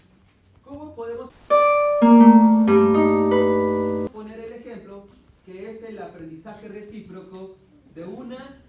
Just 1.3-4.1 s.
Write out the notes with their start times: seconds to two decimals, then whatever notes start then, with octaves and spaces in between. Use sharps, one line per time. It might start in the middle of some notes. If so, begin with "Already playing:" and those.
1.50 D5
2.02 A#3
2.20 A3
2.67 G2
2.94 D#4
3.31 B4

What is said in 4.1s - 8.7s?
poner el ejemplo que es el aprendizaje recíproco de una